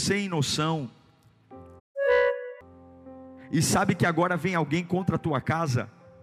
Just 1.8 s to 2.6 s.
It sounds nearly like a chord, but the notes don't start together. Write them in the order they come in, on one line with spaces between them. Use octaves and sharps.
C#5 D5 B4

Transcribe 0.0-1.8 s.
sem noção,